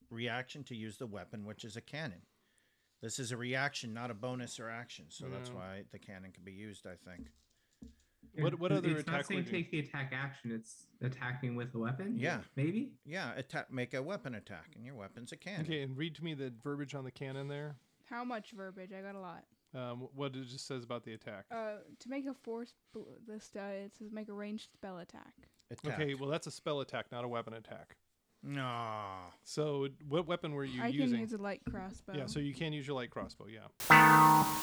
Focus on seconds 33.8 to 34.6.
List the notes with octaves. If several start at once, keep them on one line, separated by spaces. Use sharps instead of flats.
D#3 A3 B3